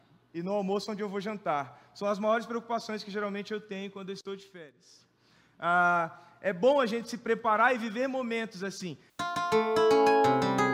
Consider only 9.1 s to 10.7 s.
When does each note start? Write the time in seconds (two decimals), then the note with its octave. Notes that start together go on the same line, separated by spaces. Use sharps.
9.19 F4
9.36 F4
9.52 A3
9.76 E4
9.91 C#4
10.06 G#5
10.24 C3
10.42 G3
10.58 G#4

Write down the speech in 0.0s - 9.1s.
e no almoço onde eu vou jantar. São as maiores preocupações que geralmente eu tenho quando eu estou de férias. Ah, é bom a gente se preparar e viver momentos assim.